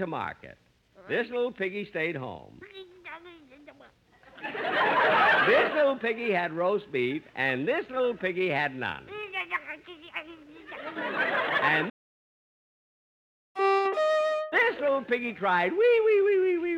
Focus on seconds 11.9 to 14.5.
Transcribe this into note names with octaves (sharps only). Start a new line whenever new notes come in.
G4
D#5